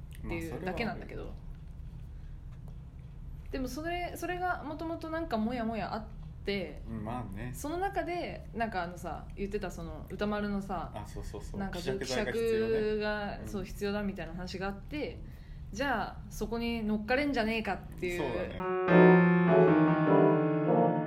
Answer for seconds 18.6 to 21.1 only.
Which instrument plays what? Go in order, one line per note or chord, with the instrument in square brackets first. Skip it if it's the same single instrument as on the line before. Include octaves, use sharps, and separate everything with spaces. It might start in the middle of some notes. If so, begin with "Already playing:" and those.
Already playing: [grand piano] F#3
[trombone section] A2 F#3 B3 D#4 [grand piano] F3
[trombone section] C#3 F#3 A3 [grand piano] E3
[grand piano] D#3
D#3
[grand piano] D3 [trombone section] D#3 G3 B3 E4
[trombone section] A#2 F3 A#3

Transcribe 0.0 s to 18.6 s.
ていうだけなんだけど、でもそれそれがもともとなんかモヤモヤあってうん、まあね。その中でなんかあのさ言ってたその歌丸のさあそうそうそう。なんか希釈が必要そう必要だみたいな話があってじゃあそこに乗っかれんじゃねえかっていうね。